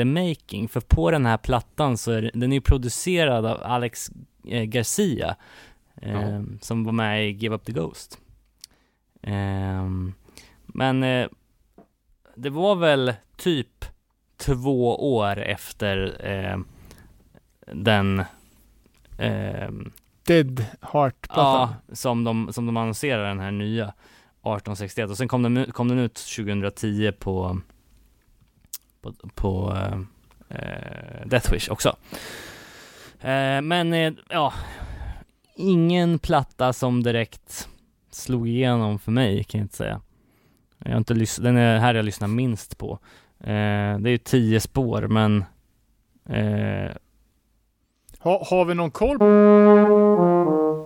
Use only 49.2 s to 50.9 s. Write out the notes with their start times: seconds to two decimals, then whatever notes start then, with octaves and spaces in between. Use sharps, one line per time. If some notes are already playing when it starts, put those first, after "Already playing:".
Already playing: G#3
49.87 G#3
50.16 F3
50.45 D#3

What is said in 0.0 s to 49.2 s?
the making, för på den här plattan så är den är ju producerad av Alex eh, Garcia, Ja. som var med i Give Up the Ghost. Ehm, men eh, det var väl typ två år efter eh, den Dead Heart-plattan. Ja, som de, som de annonserade den här nya 1861 och sen kom den, kom den ut 2010 på på, på eh, eh, Death Wish också. Eh, men eh, ja, ingen platta som direkt slog igenom för mig kan jag inte säga. Jag har inte lys- den är här jag lyssnar minst på. Eh, det är ju tio spår men eh, Ha, har vi någon koll